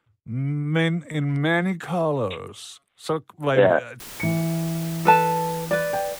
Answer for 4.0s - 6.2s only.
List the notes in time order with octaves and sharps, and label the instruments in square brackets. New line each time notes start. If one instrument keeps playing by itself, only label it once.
[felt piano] E3 C#7
[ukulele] A4 B4 A5
B4 D5
[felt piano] G5